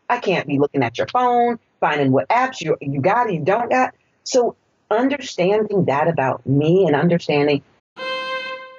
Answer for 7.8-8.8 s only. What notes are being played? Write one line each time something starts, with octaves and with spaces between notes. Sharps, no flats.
C5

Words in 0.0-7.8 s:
I can't be looking at your phone, finding what apps you, you got you don't got. So understanding that about me and understanding